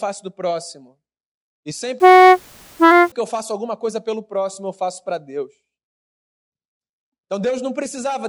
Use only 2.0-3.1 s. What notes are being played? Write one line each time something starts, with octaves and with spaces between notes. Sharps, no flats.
F#4
E4
F4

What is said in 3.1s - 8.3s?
que eu faço alguma coisa pelo próximo, eu faço para Deus. Então Deus não precisava